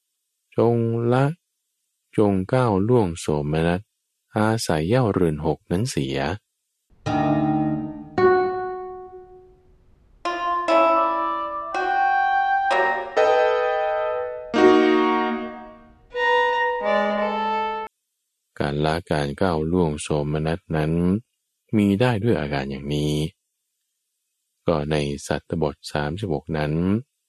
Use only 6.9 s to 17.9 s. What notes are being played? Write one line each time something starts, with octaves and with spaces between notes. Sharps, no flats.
D2 D#3
F#4
F4
A3 C#4 E4
D5
F#4 G5
F#3 G3 A#3 A#5
A4 B4 D#5 G5
A#3 D#4 F#4
B4 A#5
G#3 D5
A4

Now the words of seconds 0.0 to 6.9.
จงละจงก้าวล่วงโสมนัสอาศัยเย่าเรือนหกนั้นเสีย